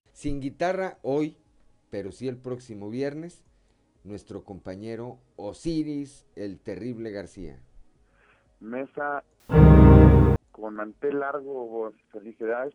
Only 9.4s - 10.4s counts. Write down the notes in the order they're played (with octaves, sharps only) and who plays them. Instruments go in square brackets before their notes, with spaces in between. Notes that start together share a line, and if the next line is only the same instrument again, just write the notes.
[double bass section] C#2 G2 C3 D#3 F#3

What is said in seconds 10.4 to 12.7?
con mantel largo, felicidades